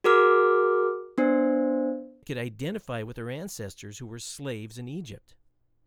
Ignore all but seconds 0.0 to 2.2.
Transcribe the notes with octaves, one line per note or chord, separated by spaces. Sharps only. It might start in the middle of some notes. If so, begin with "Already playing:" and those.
F#4 G#4 A#4 D6 F6
B3 D4 C5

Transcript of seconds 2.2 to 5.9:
could identify with their ancestors who were slaves in Egypt.